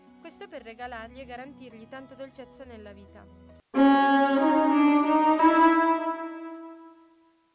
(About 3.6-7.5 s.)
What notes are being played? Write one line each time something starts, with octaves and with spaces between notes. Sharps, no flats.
C#4
D#4
D4
D#4
E4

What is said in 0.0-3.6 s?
Questo per regalargli e garantirgli tanta dolcezza nella vita.